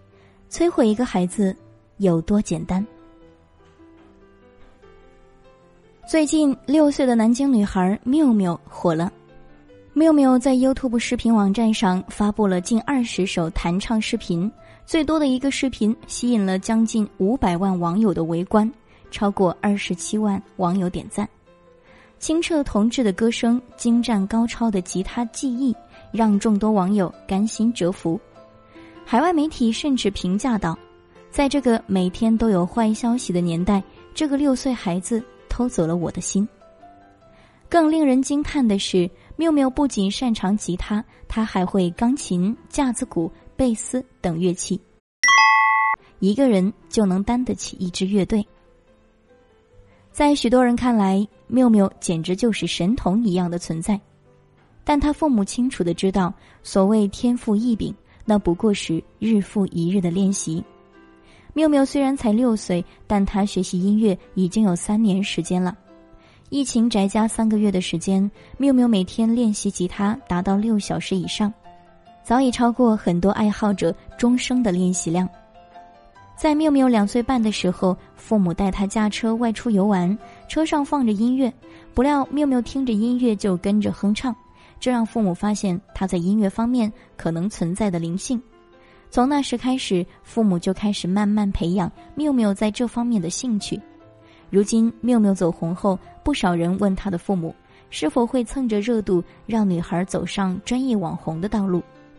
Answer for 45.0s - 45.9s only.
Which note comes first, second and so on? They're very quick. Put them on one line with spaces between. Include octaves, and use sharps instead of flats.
B6 C#6 C7 A5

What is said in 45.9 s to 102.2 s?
一个人就能担得起一支乐队。在许多人看来，缪缪简直就是神童一样的存在，但他父母清楚的知道，所谓天赋异禀，那不过是日复一日的练习。缪缪虽然才六岁，但他学习音乐已经有三年时间了。疫情宅家三个月的时间，缪缪每天练习吉他达到六小时以上，早已超过很多爱好者终生的练习量。在缪缪两岁半的时候，父母带他驾车外出游玩，车上放着音乐，不料缪缪听着音乐就跟着哼唱，这让父母发现他在音乐方面可能存在的灵性。从那时开始，父母就开始慢慢培养缪缪在这方面的兴趣。如今，缪缪走红后，不少人问她的父母，是否会蹭着热度让女孩走上专业网红的道路。